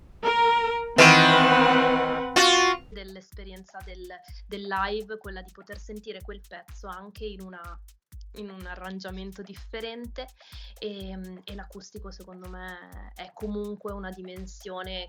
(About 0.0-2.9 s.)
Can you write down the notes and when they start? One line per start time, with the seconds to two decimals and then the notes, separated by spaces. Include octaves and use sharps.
0.22 A#4
0.98 D#3 E3 C4 B4 F#5
2.36 F4 F#4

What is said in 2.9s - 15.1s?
dell'esperienza del, del, live quella di poter sentire quel pezzo anche in, una, in un arrangiamento differente e, mhmm, e, l'acustico secondo me è comunque una dimensione